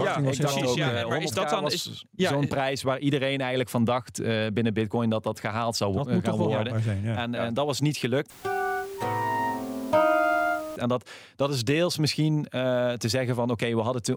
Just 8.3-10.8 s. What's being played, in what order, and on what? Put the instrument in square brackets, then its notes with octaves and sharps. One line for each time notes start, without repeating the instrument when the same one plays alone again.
[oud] G4 [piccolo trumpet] F#5
[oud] A2 C3 B3 [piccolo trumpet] A#5
[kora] D#4 [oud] E4 [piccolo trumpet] F5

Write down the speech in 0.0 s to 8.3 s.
Ja, ik dacht ook, ja, maar is dat dan is, zo'n prijs waar iedereen eigenlijk van dacht uh, binnen Bitcoin dat dat gehaald zou dat gaan worden. Zijn, en, en, dat was niet gelukt.